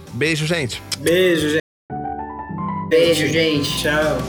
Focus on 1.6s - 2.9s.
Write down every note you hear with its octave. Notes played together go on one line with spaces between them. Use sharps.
D2 D3 F#5
G5
A5
B5
A5
G1 G2 E3
C6
B5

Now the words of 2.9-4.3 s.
Beijo, gente. Tchau.